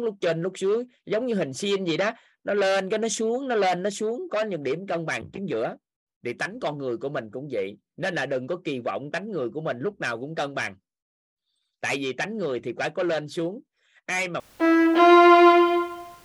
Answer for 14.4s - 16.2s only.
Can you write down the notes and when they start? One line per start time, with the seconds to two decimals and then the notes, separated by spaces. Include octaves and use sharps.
14.60 E4
14.95 F4